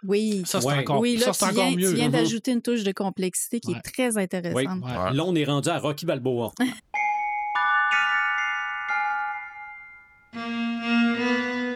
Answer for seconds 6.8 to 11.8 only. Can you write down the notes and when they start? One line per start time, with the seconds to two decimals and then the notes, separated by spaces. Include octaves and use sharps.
6.94 G#5 C7 C#7
7.55 B5 D6 F#6 A6
7.91 F6 A6 B6 C#7 D#7 F7
8.38 C7
8.89 G#5 F6 C7
10.33 A#3
10.81 A#3
11.18 B3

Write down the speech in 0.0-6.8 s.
oui. Ça, c'est Ouais. encore, oui, là, ça, tu viens, encore mieux. tu viens là. d'ajouter une touche de complexité qui Ouais. est très intéressante. Oui. Ouais. Ouais. Là, on est rendu à Rocky Balboa.